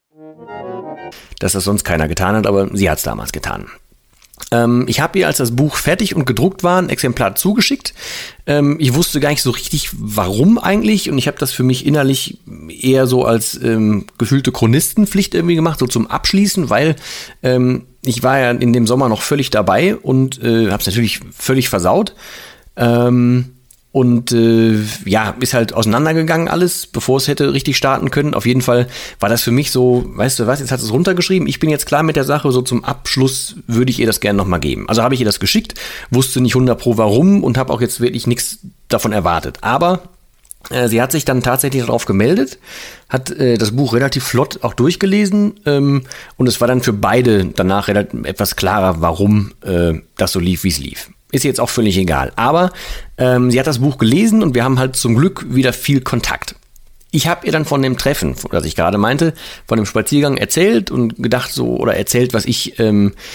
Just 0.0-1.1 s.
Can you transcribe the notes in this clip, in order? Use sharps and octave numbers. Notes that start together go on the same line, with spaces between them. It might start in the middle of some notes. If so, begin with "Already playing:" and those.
D#3
E2 A#2 E3 A#3
F2 C3 G#3 G#4 F5 A#5
A#2 G3 B3 F#4 B4 C#5
A#2 D3 C4 D#4
D#2 D3 F3 F#5 G5 A#5